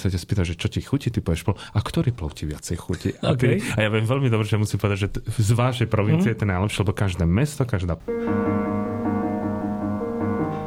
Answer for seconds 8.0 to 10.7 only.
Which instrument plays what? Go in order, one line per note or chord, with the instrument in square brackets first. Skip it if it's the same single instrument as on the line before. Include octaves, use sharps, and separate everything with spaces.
[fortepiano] A#3
G#2
G#2
G#2
A#3
G#2
G#2
G#2
G#2
G#2
A#3
G#2
D#3